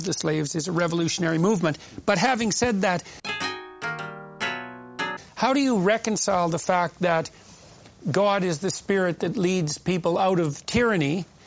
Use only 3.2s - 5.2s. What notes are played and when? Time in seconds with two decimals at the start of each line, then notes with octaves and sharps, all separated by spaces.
3.25 G#4 A4 G#5
3.40 D#4 F#4 G5 G#5
3.82 D#3 A#3
3.99 G3
4.41 B2 F#3 F4 B4 C#5 E5
4.99 F#3 D4 G#4